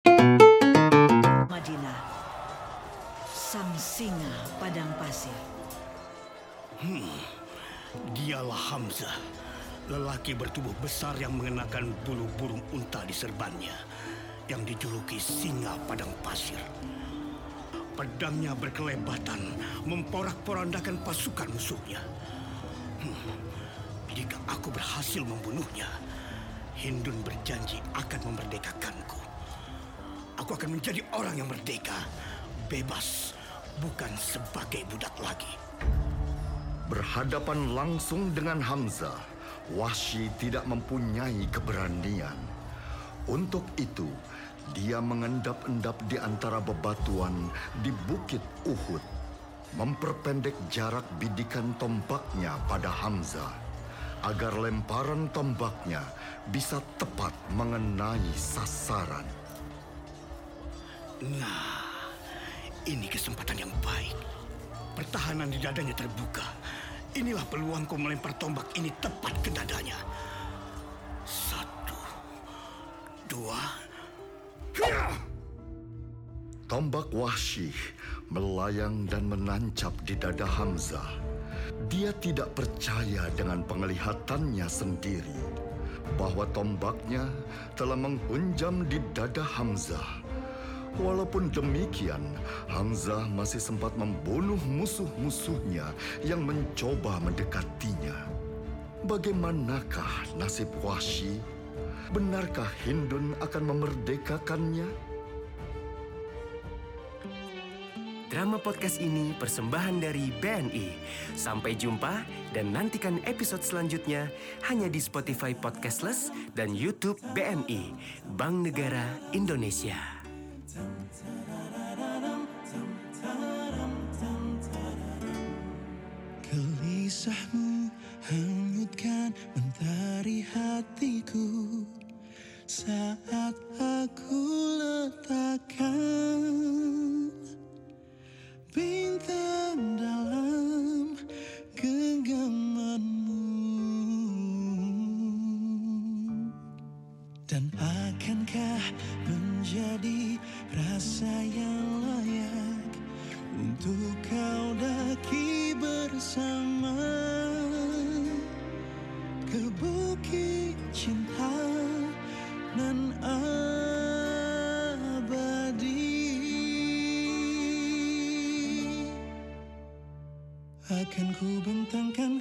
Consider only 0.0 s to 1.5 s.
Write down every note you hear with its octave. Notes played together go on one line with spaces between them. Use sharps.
F4
B2
A4
C#4
D#3
D3
A#2
C2